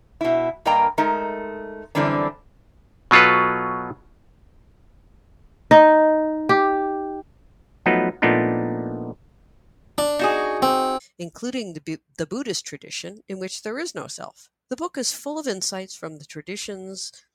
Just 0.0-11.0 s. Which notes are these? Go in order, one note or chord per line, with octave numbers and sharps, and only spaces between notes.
B2 E4
G2 A#3 A#4 D#5 G5 A#5
G#3 A3 D#4 A#4
F#2 D3 E3 G3 C4 D4
B2 F#3 F4 A4 B4
D#4
G4
F3 F#3 A3 B3 D#4 B4
A#2 F3 A3 B3 D4 D#4
D4
D#4 F#4 G#4
C4